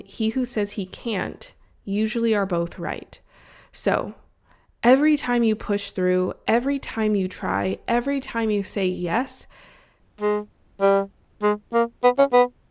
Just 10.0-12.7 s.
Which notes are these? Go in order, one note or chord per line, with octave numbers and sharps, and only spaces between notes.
G#3
G3
G#3
A#3
B3
C#4
B3